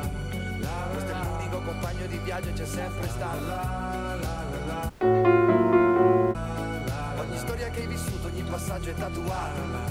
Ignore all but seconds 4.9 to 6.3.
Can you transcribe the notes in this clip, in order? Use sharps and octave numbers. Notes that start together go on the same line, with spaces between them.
A2 F#4
F4
F#3 A#3 E4
F4
A2 F#4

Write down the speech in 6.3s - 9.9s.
Ogni storia che hai vissuto, ogni passaggio è tatuato.